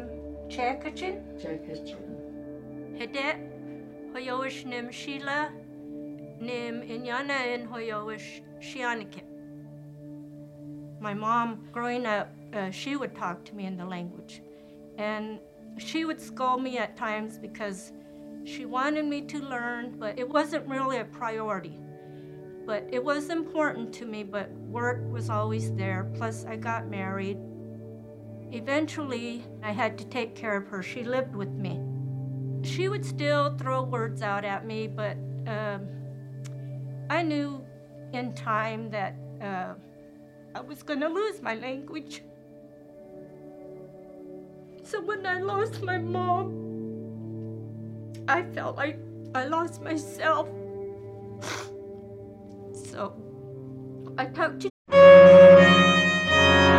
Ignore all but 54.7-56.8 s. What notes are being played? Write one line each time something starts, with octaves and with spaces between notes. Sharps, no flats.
F#2 C#3 F3 C#5
C#5
D#5
F2 C#3 F#3 D#5